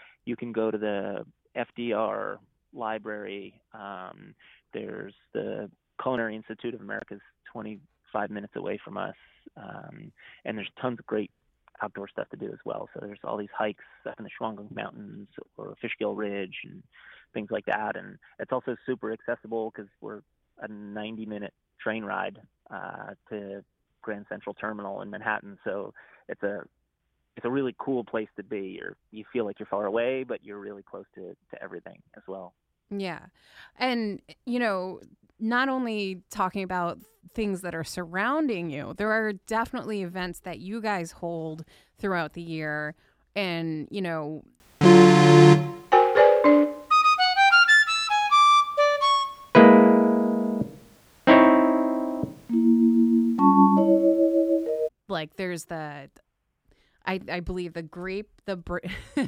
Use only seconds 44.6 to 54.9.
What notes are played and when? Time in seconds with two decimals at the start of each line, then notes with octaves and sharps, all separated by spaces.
44.81 D3 F#3 F4
45.92 F#4 A#4 C5 G5 G#5
46.15 G#4 B4 C5 D5 G#5
46.44 D4 D5
46.90 D#6
47.03 D#6
47.18 F#5
47.35 G5
47.51 F6
47.67 A6
47.87 E6
48.10 G#5
48.30 D6
48.77 D5
49.01 C#6
49.55 G#3 A#3 E4 B4
51.27 C4 D#4 E4 C#5
52.49 A#3 E4
53.38 G3 C#4 F4 A5 C#6
53.77 E4 C#5 D#5
54.66 A#4 D#5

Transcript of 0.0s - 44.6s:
you can go to the FDR library. Um, there's the Culinary Institute of America's 25 minutes away from us, um, and there's tons of great outdoor stuff to do as well. So there's all these hikes up in the Shawangunk Mountains or Fishkill Ridge and things like that. And it's also super accessible because we're a 90 minute train ride uh, to Grand Central Terminal in Manhattan. So it's a it's a really cool place to be. You're you feel like you're far away, but you're really close to to everything as well. Yeah. And, you know, not only talking about things that are surrounding you, there are definitely events that you guys hold throughout the year. And, you know,